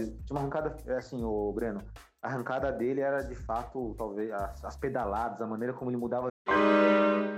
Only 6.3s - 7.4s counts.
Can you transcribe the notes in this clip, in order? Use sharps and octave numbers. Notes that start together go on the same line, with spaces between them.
G3 G#3 D#4 B4 C6 G6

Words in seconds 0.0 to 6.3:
Tinha uma arrancada, é assim, o Breno, a arrancada dele era de fato, talvez, as, as pedaladas, a maneira como ele mudava